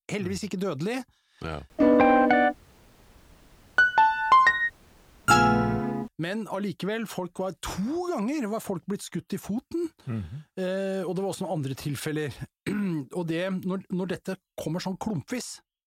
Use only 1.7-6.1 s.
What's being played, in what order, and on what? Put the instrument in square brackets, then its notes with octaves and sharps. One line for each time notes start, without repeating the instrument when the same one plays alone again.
[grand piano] B3 D4 D#4
[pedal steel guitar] C5 G5
D5 F#5
[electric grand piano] F#6
A5
C6
A#6
[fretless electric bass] A#1 [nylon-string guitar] C#3 F4 [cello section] A3 B3 [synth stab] G#5 E6 F6